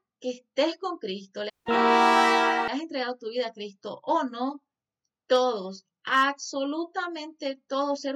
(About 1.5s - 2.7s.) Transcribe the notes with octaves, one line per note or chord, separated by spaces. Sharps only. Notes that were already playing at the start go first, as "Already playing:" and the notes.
A#3 E4 F#4 G4 A#4 E6